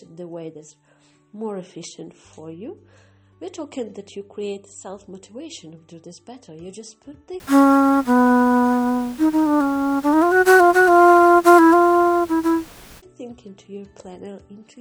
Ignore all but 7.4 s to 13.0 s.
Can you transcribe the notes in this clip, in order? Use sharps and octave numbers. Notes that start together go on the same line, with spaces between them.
C#4
B3
D#4
D#4
D4
C#4
D4
D#4
F4
F#4
F#4
F4
F#4
F4
F4
E4
F4
E4
E4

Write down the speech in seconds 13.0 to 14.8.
thing into your planner, into